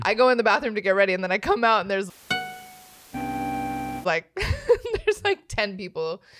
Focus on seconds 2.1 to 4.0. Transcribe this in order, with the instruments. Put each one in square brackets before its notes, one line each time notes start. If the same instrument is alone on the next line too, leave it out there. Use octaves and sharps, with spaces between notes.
[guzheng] F#5
[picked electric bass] C2 B3 C#4 [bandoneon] G2 G5